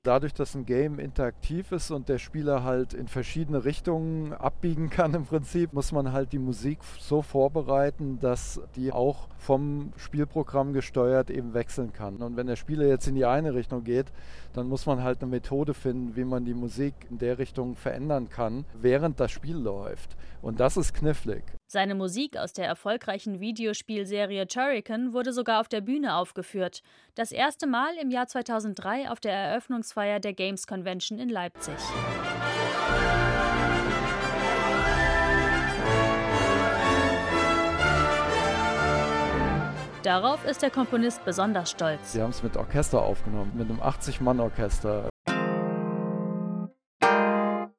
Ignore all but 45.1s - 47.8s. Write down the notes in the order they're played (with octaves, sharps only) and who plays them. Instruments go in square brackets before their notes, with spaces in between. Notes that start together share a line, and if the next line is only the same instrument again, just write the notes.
[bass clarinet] D#3 [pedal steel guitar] F3 G#3 [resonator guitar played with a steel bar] C4 F5
[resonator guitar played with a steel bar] G3 A#4 G5 [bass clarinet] G#3 [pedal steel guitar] F4 G#4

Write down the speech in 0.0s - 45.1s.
Dadurch, dass ein Game interaktiv ist und der Spieler halt in verschiedene Richtungen abbiegen kann im Prinzip, muss man halt die Musik so vorbereiten, dass die auch vom Spielprogramm gesteuert eben wechseln kann. Und wenn der Spieler jetzt in die eine Richtung geht, dann muss man halt eine Methode finden, wie man die Musik in der Richtung verändern kann, während das Spiel läuft. Und das ist knifflig. Seine Musik aus der erfolgreichen Videospielserie Turrican wurde sogar auf der Bühne aufgeführt. Das erste Mal im Jahr 2003 auf der Eröffnungsfeier der Games Convention in Leipzig. Darauf ist der Komponist besonders stolz. Sie haben es mit Orchester aufgenommen, mit einem 80-Mann-Orchester.